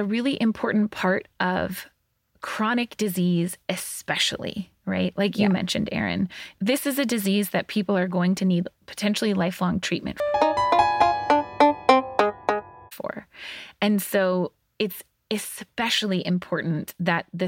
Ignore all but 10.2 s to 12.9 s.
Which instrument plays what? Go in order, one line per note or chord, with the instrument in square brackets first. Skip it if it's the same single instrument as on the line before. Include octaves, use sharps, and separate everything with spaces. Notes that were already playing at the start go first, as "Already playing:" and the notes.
Already playing: [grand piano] D5
G#5
[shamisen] D#4
[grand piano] B5
[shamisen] F4
[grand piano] G#5
[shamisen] F4 [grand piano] G#5
[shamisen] D4
D4
C4
G#3
G#3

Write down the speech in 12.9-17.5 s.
for. And so it's especially important that the